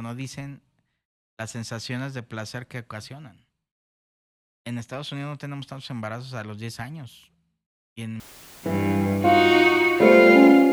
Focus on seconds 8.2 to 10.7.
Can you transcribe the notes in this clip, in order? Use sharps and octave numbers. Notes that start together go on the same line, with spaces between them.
G2 E3
D#4 F4 F#4
G3 A3 B3 F4 C5
C#4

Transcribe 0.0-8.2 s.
no dicen las sensaciones de placer que ocasionan. En Estados Unidos no tenemos tantos embarazos a los 10 años. Y en